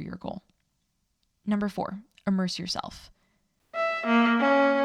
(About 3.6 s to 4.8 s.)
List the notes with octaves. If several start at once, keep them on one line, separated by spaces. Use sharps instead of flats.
E5
A#3
C#4